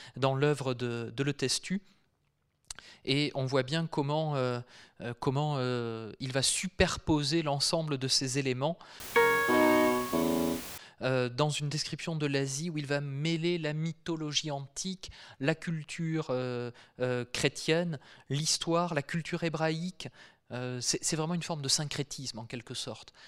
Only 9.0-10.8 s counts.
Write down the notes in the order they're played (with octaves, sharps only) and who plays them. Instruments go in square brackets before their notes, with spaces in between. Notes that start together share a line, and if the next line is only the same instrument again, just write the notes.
[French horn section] C#3 F#3 [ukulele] A#4 [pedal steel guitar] C#5
[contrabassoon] B2 [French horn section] D#4
[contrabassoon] E2 [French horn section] D3 A3 C#4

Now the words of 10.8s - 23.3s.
dans une description de l'Asie où il va mêler la mythologie antique, la culture chrétienne, l'histoire, la culture hébraïque. C'est vraiment une forme de syncrétisme en quelque sorte.